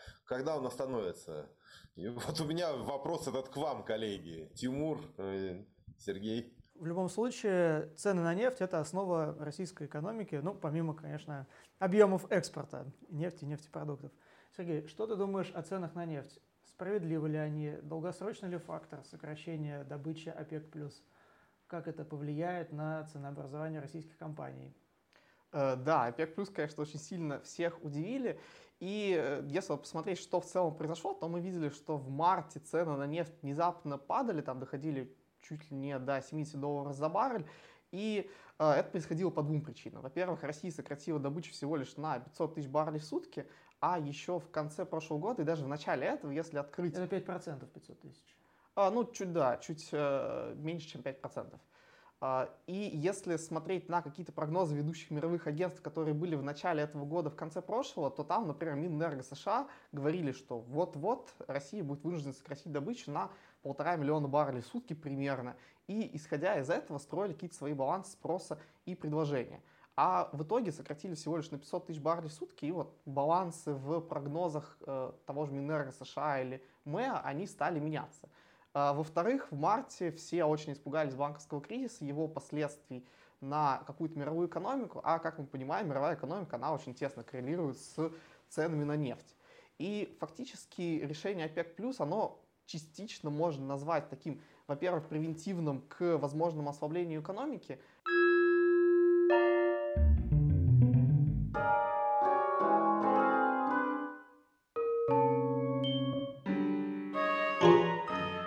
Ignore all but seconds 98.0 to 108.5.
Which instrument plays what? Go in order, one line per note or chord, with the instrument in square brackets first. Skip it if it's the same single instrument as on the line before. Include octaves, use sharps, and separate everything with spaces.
[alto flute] F4 [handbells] E6 G#6
[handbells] D5 F5 A#5
[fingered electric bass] D2
A#1
D3
F2
B2
B3
C3
D3
G#1
[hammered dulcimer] G#4 A#4 D5 D#5
F#4 G4 C#5
E3 G#3 F#4
C4 G#4 A4 B4
G#4 F5
D4 B4
[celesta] A#4
[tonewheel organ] C3 C#4 C#5 [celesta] A#4 A5
[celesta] G7
[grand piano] D3 F#3 G3
[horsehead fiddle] C#5 [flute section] D#5 D#6
[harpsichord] D4 F4 G#4 [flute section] B4 A#5
[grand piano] F#2 D#6 [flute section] A4 [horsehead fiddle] D#5